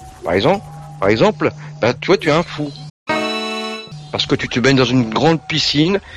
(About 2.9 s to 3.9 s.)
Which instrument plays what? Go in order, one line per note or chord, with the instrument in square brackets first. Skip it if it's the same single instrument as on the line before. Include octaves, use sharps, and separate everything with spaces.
[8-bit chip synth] A3 F#4 F#5 [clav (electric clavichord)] D#4 [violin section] E6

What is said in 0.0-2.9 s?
par exemple, par exemple, bah, tu vois, tu es un fou.